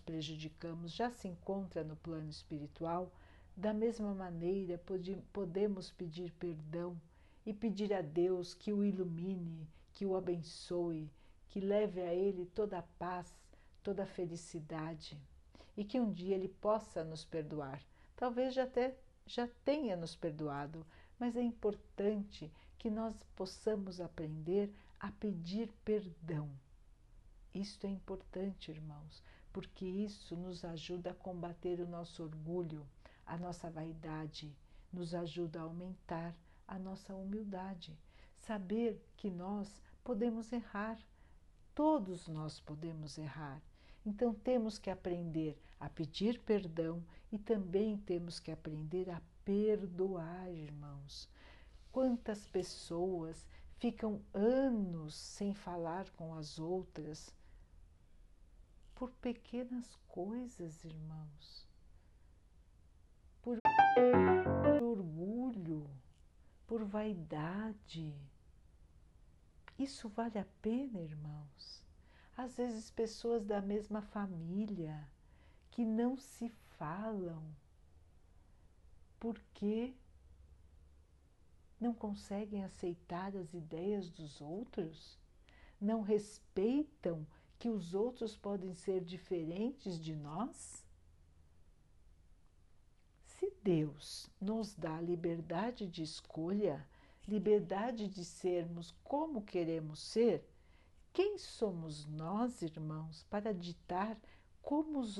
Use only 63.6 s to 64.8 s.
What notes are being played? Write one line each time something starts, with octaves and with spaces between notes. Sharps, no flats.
A5
G5
B3
F#2
F#4
F#1
D4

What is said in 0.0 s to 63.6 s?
prejudicamos, já se encontra no plano espiritual, da mesma maneira podemos pedir perdão e pedir a Deus que o ilumine, que o abençoe, que leve a Ele toda a paz, toda a felicidade e que um dia Ele possa nos perdoar. Talvez já até já tenha nos perdoado, mas é importante que nós possamos aprender a pedir perdão. Isto é importante, irmãos, porque isso nos ajuda a combater o nosso orgulho, a nossa vaidade, nos ajuda a aumentar a nossa humildade. Saber que nós podemos errar, todos nós podemos errar. Então temos que aprender a pedir perdão e também temos que aprender a perdoar, irmãos. Quantas pessoas ficam anos sem falar com as outras por pequenas coisas, irmãos, por